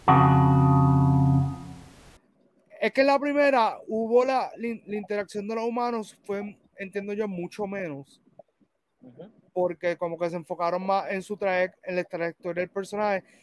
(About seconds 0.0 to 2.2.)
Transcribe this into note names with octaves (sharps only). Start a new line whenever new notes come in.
F2 C#3 F#4